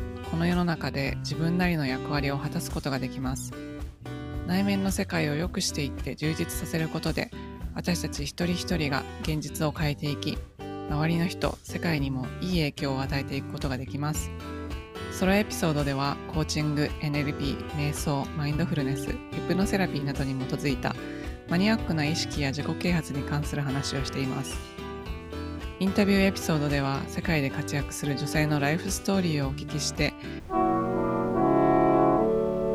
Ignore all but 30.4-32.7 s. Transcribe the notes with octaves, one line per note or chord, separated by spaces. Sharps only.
B2 F#3 A#3 E4 F#4
D4 E4
C#3 F3 G#3 E4 F#4
D3 F#3 A3